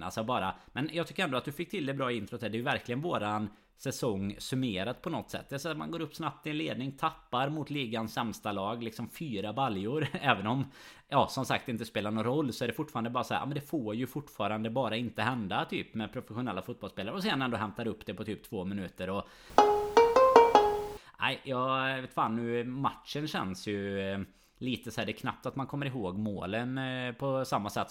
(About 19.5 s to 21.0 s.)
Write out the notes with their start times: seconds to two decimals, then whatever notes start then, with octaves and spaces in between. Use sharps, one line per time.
19.58 G#4
19.97 A#4
20.16 C5
20.36 A#4
20.55 G#4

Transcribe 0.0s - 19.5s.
Alltså bara... Men jag tycker ändå att du fick till det bra introt här. Det är ju verkligen våran säsong summerat på något sätt. Det är så att man går upp snabbt i en ledning, tappar mot ligans sämsta lag, liksom fyra baljor. Även om, ja som sagt det inte spelar någon roll så är det fortfarande bara så här, ja men det får ju fortfarande bara inte hända typ med professionella fotbollsspelare. Och sen ändå hämtar upp det på typ två minuter och...